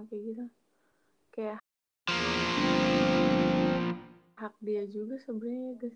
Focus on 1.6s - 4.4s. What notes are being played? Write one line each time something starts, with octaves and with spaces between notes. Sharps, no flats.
E2 F3 A#3
G1 C4